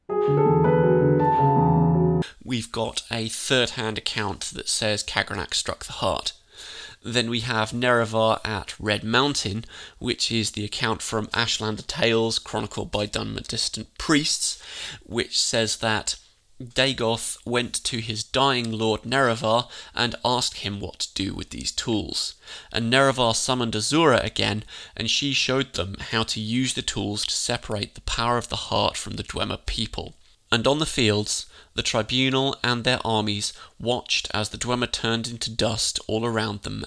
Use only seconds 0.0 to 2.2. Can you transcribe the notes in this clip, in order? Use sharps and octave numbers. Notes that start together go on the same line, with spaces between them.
F#3 G#4
D3
A4
E2
E2 B4
F#3
D3
F#3 A5
C#3
E2
E2
F#3